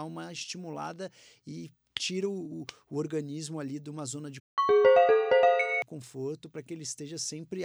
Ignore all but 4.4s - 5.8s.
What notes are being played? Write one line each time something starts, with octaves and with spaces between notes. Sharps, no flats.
C#6
G#4
C5
F5
A4
C5
F5
C#7